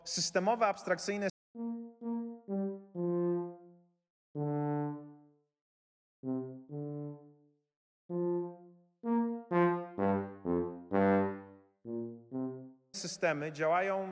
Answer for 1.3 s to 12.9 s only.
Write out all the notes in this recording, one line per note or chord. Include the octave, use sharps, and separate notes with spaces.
A#3
A#3
G3
F3
D3
C3
D3
F3
A#3
F3
G2
F2
G2
A#2
C3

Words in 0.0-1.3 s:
systemowe, abstrakcyjne